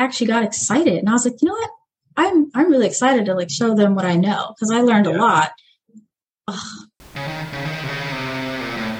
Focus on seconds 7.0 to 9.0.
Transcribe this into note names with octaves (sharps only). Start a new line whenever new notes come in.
C#3
D#3
C#3
D#3
C3
C#3
C3
A#2
A2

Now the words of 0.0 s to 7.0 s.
actually got excited and I was like, you know what? I'm I'm really excited to like show them what I know because I learned yeah. a lot. Oh,